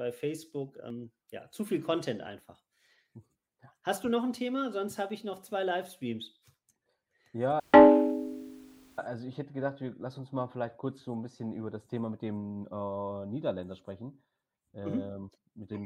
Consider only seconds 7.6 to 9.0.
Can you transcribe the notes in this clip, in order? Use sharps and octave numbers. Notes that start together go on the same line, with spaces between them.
C4 D#4 G#4 D5 G#5 A5